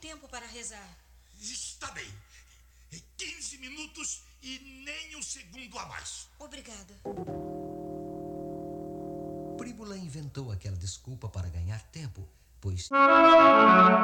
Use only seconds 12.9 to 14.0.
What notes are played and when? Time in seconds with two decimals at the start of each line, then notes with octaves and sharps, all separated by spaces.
12.93 C#4
13.08 E4
13.23 E4
13.38 C#4
13.53 A3
13.67 F#3
13.82 A3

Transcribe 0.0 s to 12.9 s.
tempo para rezar. Está bem. 15 minutos e nem um segundo a mais. Obrigada. Príbula inventou aquela desculpa para ganhar tempo, pois